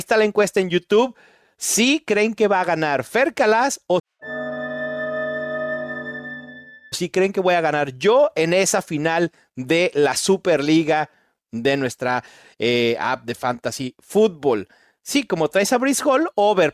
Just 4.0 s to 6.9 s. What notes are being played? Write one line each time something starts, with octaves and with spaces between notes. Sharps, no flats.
F2 D3 B3 D#5 A6